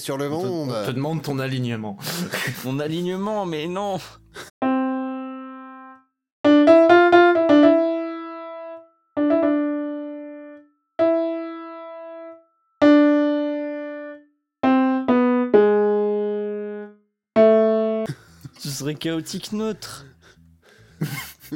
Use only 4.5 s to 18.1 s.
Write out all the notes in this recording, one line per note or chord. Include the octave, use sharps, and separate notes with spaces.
C4
D4
E4
F4
F4
E4
D4
E4
D4
E4
D4
E4
D4
C4
B3
G#3
A3